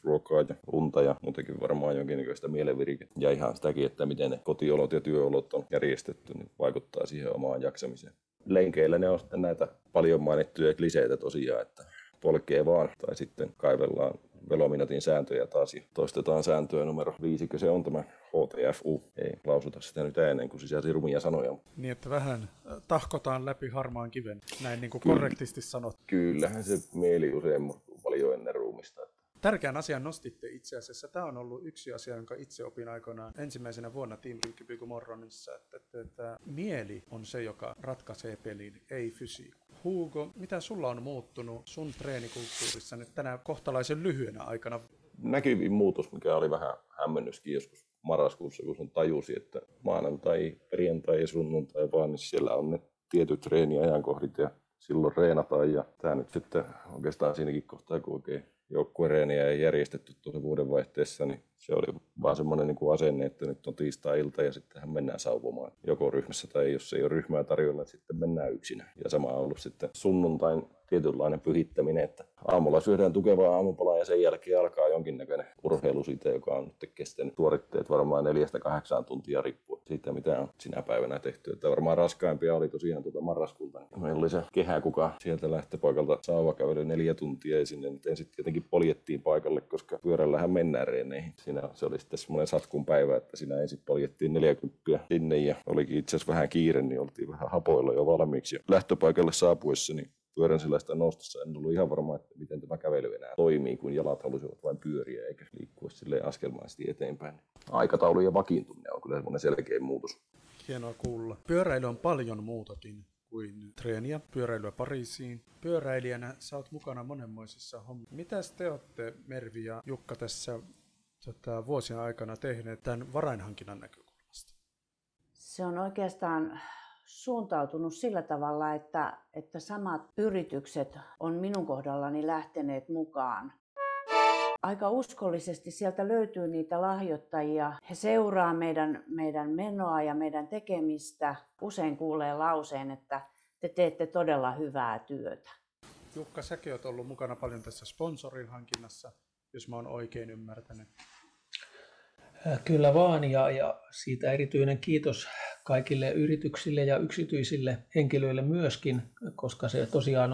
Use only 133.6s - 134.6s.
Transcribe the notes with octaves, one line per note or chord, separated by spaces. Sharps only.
C#5
E4 A4 A#4 D5 A5